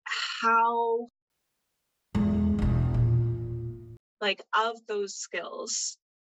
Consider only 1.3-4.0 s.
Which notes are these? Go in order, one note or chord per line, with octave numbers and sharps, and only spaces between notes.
E2 G#3
E1 E2
A#2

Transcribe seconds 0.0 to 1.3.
how,